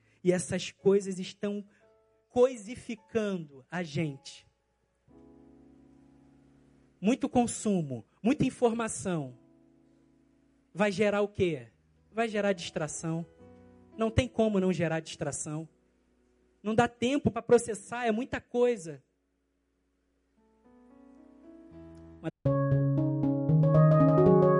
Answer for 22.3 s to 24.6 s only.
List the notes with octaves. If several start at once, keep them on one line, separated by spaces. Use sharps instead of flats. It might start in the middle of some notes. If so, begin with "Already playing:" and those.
C#3 C#5
C#3
D#4
C#4
D#3
C#5
D#3 D#5
D#5
C#4
D#5
F#4
F#3 G#4
C#5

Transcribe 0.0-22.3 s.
e essas coisas estão coisificando a gente. Muito consumo, muita informação. Vai gerar o quê? Vai gerar distração. Não tem como não gerar distração. Não dá tempo para processar, é muita coisa. Uma